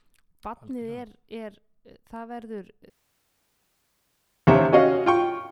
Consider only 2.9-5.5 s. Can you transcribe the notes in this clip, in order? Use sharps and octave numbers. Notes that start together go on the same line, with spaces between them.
D#2 C3 C#4 E5 A#5
C#4 F#4 D#5 F5
F4 G5 C#6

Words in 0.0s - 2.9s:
badnið er, er það verður,